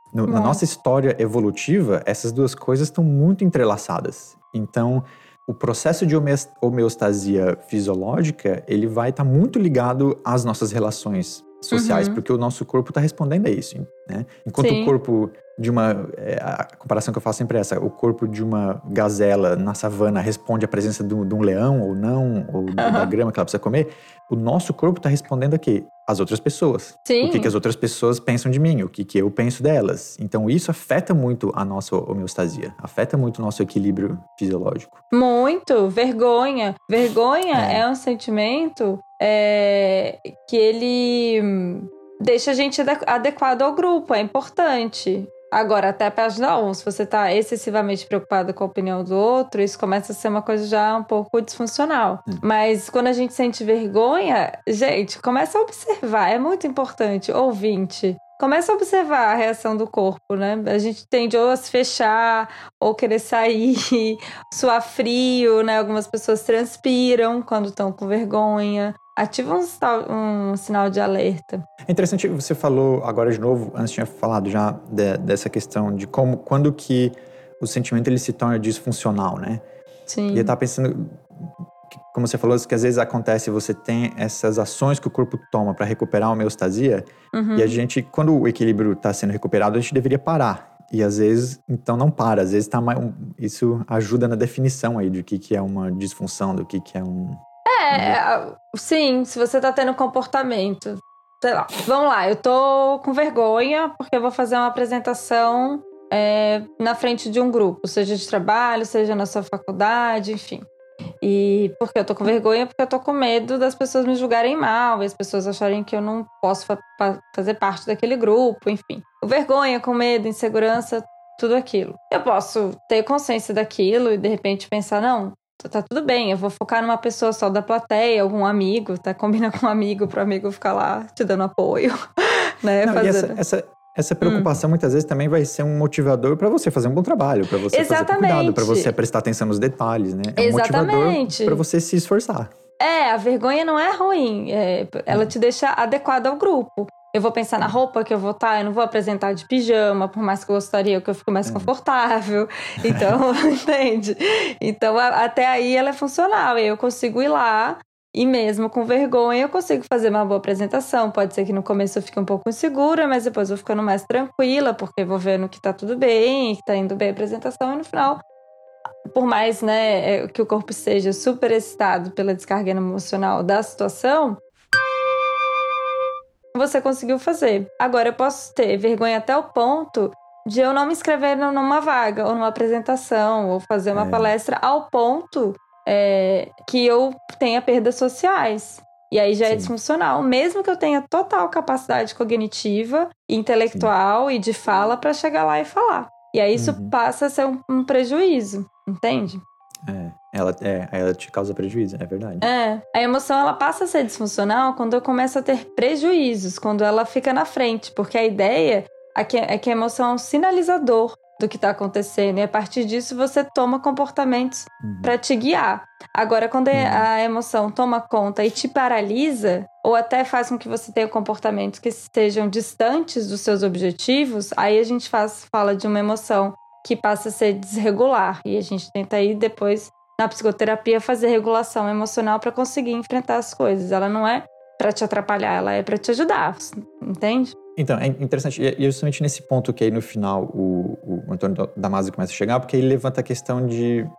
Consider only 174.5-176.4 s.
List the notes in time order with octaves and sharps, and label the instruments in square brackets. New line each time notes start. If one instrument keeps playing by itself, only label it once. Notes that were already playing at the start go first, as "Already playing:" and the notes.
[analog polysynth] C5 [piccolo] D6 [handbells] G6